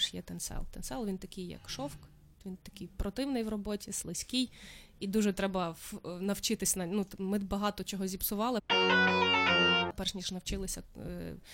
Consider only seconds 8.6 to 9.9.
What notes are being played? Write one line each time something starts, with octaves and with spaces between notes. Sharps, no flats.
F#2 F#3 A#4
B4
B4
A#4
A4
F2 F3 A#4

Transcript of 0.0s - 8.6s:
шиє тенсел. Тенсел він такий, як шовк, він такий противний в роботі, слизький, і дуже треба навчитись на ну, Ми багато чого зіпсували,